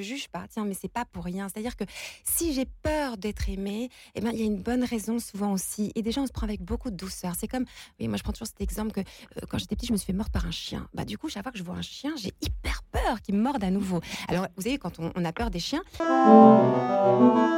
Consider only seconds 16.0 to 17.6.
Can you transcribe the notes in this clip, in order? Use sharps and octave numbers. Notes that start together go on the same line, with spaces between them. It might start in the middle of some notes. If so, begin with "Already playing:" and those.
Already playing: E4
C4
G3 A3
C3
B2
B3
G3
B2
A3 B3
E4